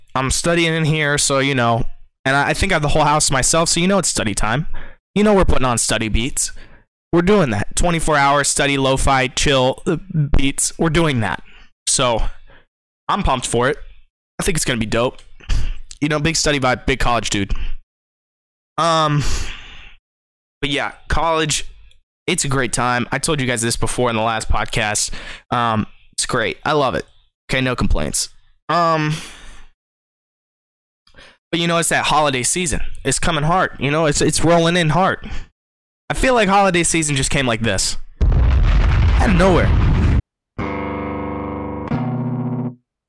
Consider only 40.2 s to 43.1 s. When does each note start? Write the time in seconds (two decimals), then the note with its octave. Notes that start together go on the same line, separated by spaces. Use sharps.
40.59 D2 G2
41.91 B2 D#3 A#3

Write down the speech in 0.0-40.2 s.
I'm studying in here, so you know, and I, I think I have the whole house to myself, so you know it's study time. You know we're putting on study beats. We're doing that. 24 hour study, lo-fi, chill uh, beats. We're doing that. So I'm pumped for it. I think it's gonna be dope. You know, big study vibe, big college dude. Um, but yeah, college, it's a great time. I told you guys this before in the last podcast. Um, it's great. I love it. Okay, no complaints. Um, but you know, it's that holiday season. It's coming hard. You know, it's it's rolling in hard. I feel like holiday season just came like this, out of nowhere.